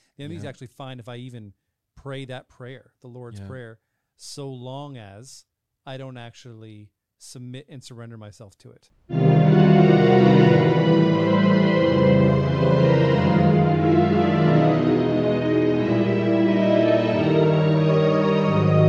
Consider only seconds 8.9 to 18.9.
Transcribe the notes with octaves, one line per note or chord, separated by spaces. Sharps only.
E2 C3 D#3 G3 F4 F5
F#4 F#5
A#4 A#5
B4 B5
A2 E3 G3
C5 C6
F2 C#3 E3 G3
B4 B5
A#4 A#5
F#2 D#3 G#3 F4 F5
F4 F5
E4 E5
D4 D5
E2 B2 G#3 D#4 D#5
A#2 G3 E4 E5
D#4 D#5
A4 A5
G2 D#3 G3 A#4 A#5
C#5 C#6
D#5 D#6
G#2 D#3 F#3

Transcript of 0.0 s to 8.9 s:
The enemy's Yeah. actually fine if I even pray that prayer, the Lord's Yeah. prayer, so long as I don't actually submit and surrender myself to it.